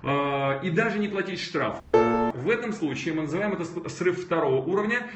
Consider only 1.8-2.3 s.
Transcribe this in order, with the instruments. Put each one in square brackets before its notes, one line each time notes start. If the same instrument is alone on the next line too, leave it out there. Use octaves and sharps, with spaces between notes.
[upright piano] A#2 A4